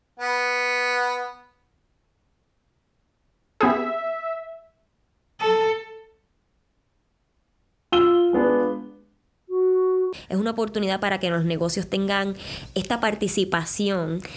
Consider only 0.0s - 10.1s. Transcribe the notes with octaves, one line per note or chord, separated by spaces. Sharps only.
B3
B3 G4 G#4 E5
A4
F4 E6 G7
G#3 B3 D4
F#4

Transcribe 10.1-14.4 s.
Es una oportunidad para que los negocios tengan esta participación